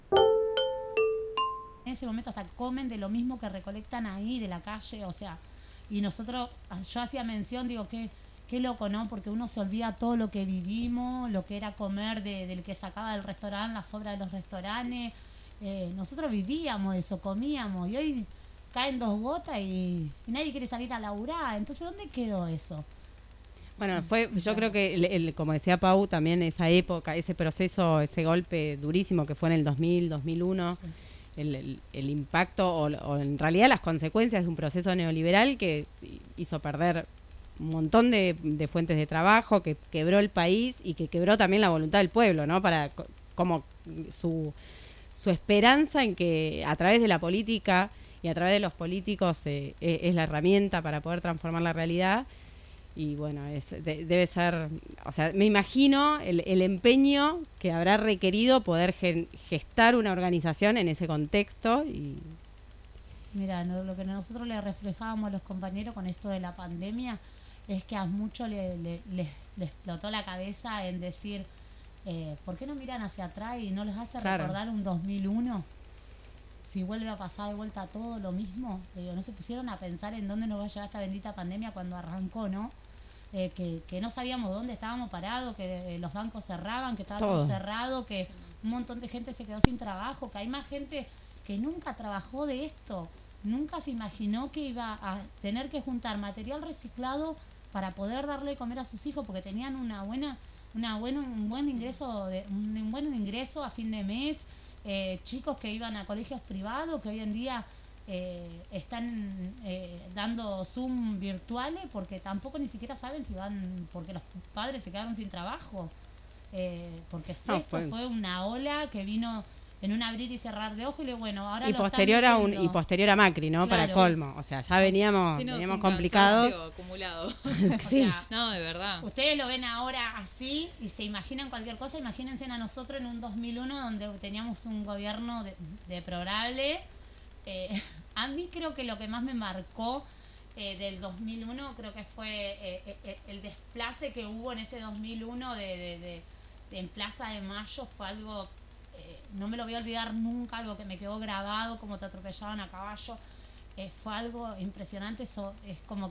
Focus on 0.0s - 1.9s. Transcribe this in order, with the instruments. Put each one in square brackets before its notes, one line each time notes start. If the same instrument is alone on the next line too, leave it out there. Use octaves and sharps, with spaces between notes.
[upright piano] G4
[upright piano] A4 [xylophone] C5
[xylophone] C5
A4
C6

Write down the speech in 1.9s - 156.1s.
en ese momento, hasta comen de lo mismo que recolectan ahí, de la calle, o sea, y nosotros, yo hacía mención, digo, qué, qué loco, ¿no? Porque uno se olvida todo lo que vivimos, lo que era comer de- del que sacaba del restaurante, las sobras de los restaurantes, eh, nosotros vivíamos eso, comíamos, y hoy caen dos gotas y, y nadie quiere salir a laburar, entonces, ¿dónde quedó eso? Bueno, fue, yo creo que, el- el- como decía Pau, también esa época, ese proceso, ese golpe durísimo que fue en el 2000, 2001, Sí. el, el- el impacto o, o en realidad las consecuencias de un proceso neoliberal que hizo perder un montón de, de fuentes de trabajo, que quebró el país y que quebró también la voluntad del pueblo, ¿no? Para co- como su, su esperanza en que a través de la política y a través de los políticos eh, e- es la herramienta para poder transformar la realidad. Y bueno, es, de- debe ser, o sea, me imagino el, el empeño que habrá requerido poder gen- gestar una organización en ese contexto y Mira, no- lo que nosotros le reflejábamos a los compañeros con esto de la pandemia es que a muchos le, le- le- le explotó la cabeza en decir, eh, ¿por qué no miran hacia atrás y no les hace Claro. recordar un 2001? Si vuelve a pasar de vuelta todo lo mismo. Digo, no se pusieron a pensar en dónde nos va a llegar esta bendita pandemia cuando arrancó, ¿no? Eh, que, que no sabíamos dónde estábamos parados, que eh, los bancos cerraban, que estaba todo, Todo. cerrado, que un montón de gente se quedó sin trabajo, que hay más gente que nunca trabajó de esto, nunca se imaginó que iba a tener que juntar material reciclado para poder darle de comer a sus hijos porque tenían una buena una buena un buen ingreso de, un buen ingreso a fin de mes eh, chicos que iban a colegios privados que hoy en día eh, están eh, dando Zoom virtuales porque tampoco ni siquiera saben si van porque los padres se quedaron sin trabajo eh, porque fue, No, esto fue- fue una ola que vino en un abrir y cerrar de ojo y le bueno ahora y lo están posterior a un y posterior a Macri, ¿no? Para Claro. colmo, o sea, ya veníamos Sí, no, es veníamos un complicados. acumulado. Sí. O sea, no, de verdad. Ustedes lo ven ahora así y se imaginan cualquier cosa, imagínense a nosotros en un 2001 donde teníamos un gobierno de- deplorable. Eh, a mí creo que lo que más me marcó eh, del 2001 creo que fue eh, eh, el desplace que hubo en ese 2001 de, en Plaza de Mayo fue algo, no me lo voy a olvidar nunca, algo que me quedó grabado, como te atropellaban a caballo. Fue algo impresionante, eso es como